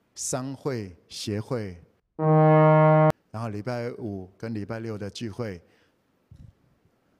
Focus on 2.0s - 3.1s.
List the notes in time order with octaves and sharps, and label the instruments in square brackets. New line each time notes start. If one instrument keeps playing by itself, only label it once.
[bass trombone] D#3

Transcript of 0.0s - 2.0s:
商会协会，